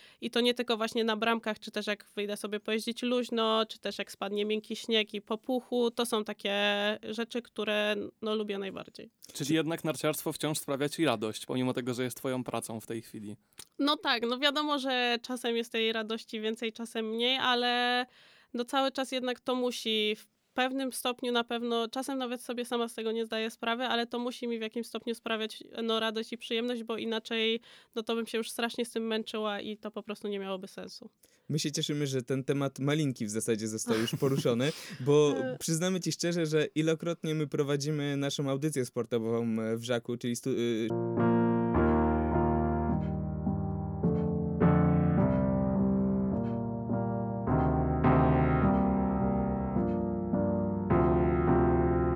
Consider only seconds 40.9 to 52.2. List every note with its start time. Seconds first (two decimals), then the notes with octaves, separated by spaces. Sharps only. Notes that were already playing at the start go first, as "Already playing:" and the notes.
Already playing: A#2 F3 A#3
41.17 A#2 F3 A#3
41.74 D#2 D#3 A#3 F4
42.31 D#2 D#3 A#3 F4
42.89 G2 D#3 G3
43.46 G2 D#3 G3
44.03 F2 D3 A3
44.61 F2 D3 A3
45.18 C2 C3 G3
45.75 C2 C3 G3
46.32 A#2 G3 A#3
46.89 A#2 G3 A#3
47.47 D2 C3 D#3
48.04 D2 C3 D#3
48.61 C2 C3 G3 A#3
49.18 C2 C3 G3 A#3
49.76 G2 F3 A#3 D4
50.33 G2 F3 A#3 D4
50.90 D2 C3 F3
51.47 D2 C3 F3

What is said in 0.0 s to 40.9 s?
I to nie tylko właśnie na bramkach, czy też jak wyjdę sobie pojeździć luźno, czy też jak spadnie miękki śnieg i po puchu. To są takie rzeczy, które no, lubię najbardziej. Czyli jednak narciarstwo wciąż sprawia ci radość, pomimo tego, że jest twoją pracą w tej chwili. No tak, no wiadomo, że czasem jest tej radości więcej, czasem mniej, ale no cały czas jednak to musi pewnym stopniu na pewno, czasem nawet sobie sama z tego nie zdaję sprawy, ale to musi mi w jakimś stopniu sprawiać no, radość i przyjemność, bo inaczej no, to bym się już strasznie z tym męczyła i to po prostu nie miałoby sensu. My się cieszymy, że ten temat malinki w zasadzie został już poruszony, bo przyznamy ci szczerze, że ilokrotnie my prowadzimy naszą audycję sportową w Żaku, czyli y,